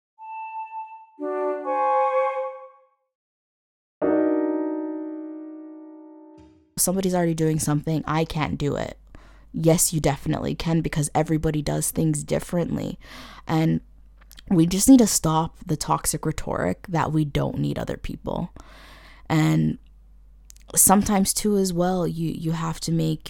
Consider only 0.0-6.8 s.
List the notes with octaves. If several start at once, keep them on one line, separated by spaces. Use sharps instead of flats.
A5
D4 F#4
C5 G#5 C#6
D4 D#4 F#4 A#4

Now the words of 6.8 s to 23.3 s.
somebody's already doing something i can't do it. Yes you definitely can because everybody does things differently and we just need to stop the toxic rhetoric that we don't need other people. And sometimes too as well you you have to make